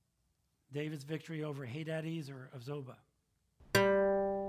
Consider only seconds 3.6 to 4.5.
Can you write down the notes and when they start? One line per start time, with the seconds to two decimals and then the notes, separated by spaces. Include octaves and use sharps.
3.75 G3